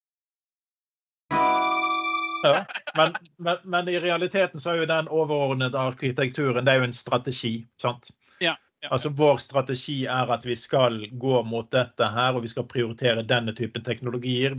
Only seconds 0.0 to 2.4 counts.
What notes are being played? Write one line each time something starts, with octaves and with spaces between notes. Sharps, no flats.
E4 F#4 D#5 D6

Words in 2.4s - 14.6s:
ja, men, men, men, i realiteten så er jo den overordnede arkitekturen det er jo en strategi. sant? Ja, ja. Altså Vår strategi er at vi skal gå mot dette her, og vi skal prioritere denne typen teknologier.